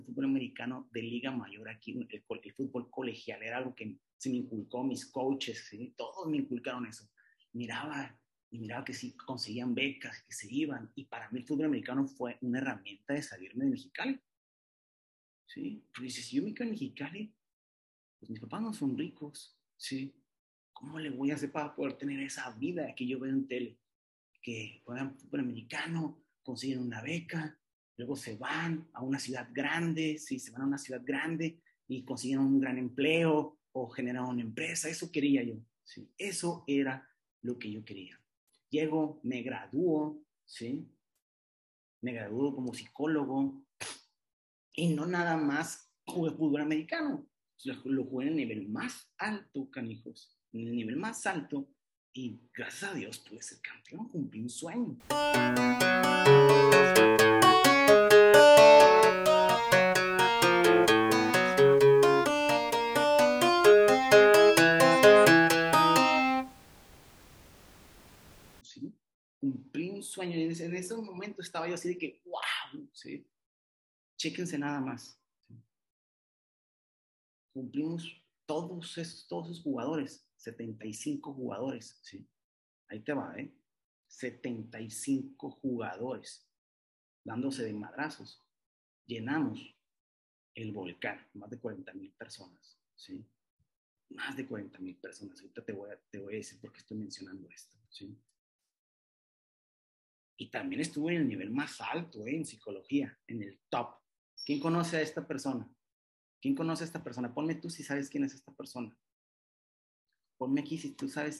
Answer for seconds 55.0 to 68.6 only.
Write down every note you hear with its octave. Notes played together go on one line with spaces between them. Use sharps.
D4
B2
B3
F#3
D4
C#3
A3
F#3
A2
A2
F#4
C#4
G#3
G#3
D4
A3
F#3
F#3
D#4
A#3
F#3
F#3
A#3
F3
A2
A2
B3
F#3
C#3
C#3
F4
D4
A#3
A#3
D4
B3
F4
G#3
C4
G#3
E4
E3
C4
G#3
E3
E3
D#4
C4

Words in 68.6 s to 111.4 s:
¿sí? Cumplí un sueño y en ese, momento estaba yo así de que, wow, ¿sí? Chéquense nada más. Cumplimos todos esos, todos esos jugadores, 75 jugadores, ¿sí? Ahí te va, ¿eh? 75 jugadores dándose de madrazos. Llenamos el volcán, más de 40 mil personas, ¿sí? Más de 40 mil personas. Ahorita te voy, a, te voy a decir por qué estoy mencionando esto, ¿sí? Y también estuve en el nivel más alto, ¿eh? en psicología, en el top. ¿Quién conoce a esta persona? ¿Quién conoce a esta persona? Ponme tú si sabes quién es esta persona. Ponme aquí si tú sabes